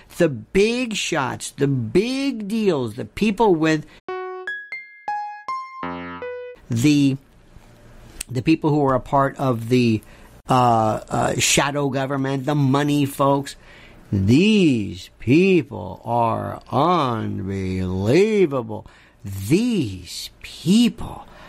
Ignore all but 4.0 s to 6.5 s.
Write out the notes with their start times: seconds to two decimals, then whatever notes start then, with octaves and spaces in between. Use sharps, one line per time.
4.08 F#4
4.47 G#6
4.72 C7
5.08 G#5
5.48 C6
5.83 F2
6.22 B4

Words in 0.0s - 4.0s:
the big shots, the big deals, the people with